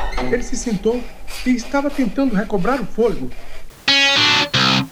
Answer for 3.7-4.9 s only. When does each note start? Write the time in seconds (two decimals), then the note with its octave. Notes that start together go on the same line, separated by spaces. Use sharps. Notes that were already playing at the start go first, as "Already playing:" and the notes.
3.89 C#4
4.16 F#3 D4
4.54 C2